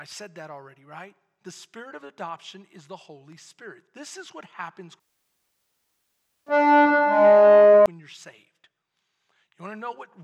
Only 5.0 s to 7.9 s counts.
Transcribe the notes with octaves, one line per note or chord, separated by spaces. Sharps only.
D4
G#3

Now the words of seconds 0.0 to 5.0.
said that already, right? The spirit of adoption is the Holy Spirit. This is what happens